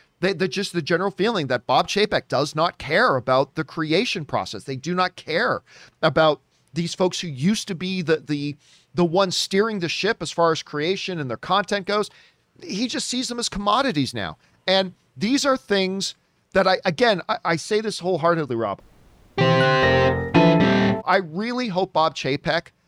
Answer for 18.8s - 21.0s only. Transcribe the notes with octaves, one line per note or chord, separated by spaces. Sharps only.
B2 D#3 E3 G4 C5
D3 F#6
F1 A#4 A#6
D3 E3 F3 A4 B4 E5 A5 D#7
A#2 G3 C4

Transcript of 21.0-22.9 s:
I really hope Bob Chapek